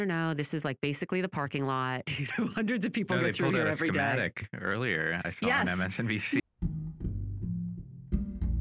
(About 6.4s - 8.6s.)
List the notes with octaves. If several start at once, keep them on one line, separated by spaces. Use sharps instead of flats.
D#3 B3
G1 B2
A2 F3
C3
G3 A#3
A#1 E2